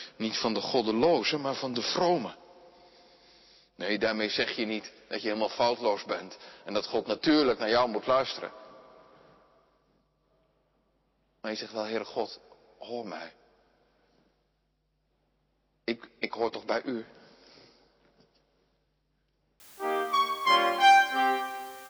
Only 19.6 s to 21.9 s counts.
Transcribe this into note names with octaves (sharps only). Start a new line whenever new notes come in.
A#3 D#4 G4
C#6
G3 A#3 C#4 F4 C6
G5
C4 G4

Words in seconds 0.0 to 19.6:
niet van de goddeloze, maar van de vrome. Nee, daarmee zeg je niet dat je helemaal foutloos bent en dat God natuurlijk naar jou moet luisteren. Maar je zegt wel, Heere God, hoor mij. hoor toch bij u?